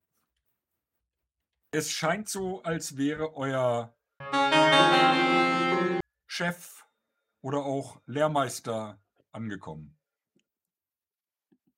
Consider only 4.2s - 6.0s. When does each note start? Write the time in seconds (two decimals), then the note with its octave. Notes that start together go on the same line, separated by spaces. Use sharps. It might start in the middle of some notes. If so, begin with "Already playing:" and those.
Already playing: C#3
4.33 C#4
4.52 D#3 D#4
4.72 C#4
4.79 F3
4.92 C4
5.06 F3
5.11 C4
5.31 F3
5.52 F3
5.72 F#3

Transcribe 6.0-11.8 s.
Chef oder auch Lehrmeister angekommen.